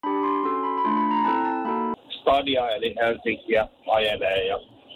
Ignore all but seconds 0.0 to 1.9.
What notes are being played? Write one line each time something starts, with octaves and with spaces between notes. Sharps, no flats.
D4 G4 B5
C6
C#4 F#4 A4 C6
B5
B5
A3 D4 F4 C6
B5
A#5
C4 E4 A4 A5
A5
A#3 D#4 F#4 A4 B5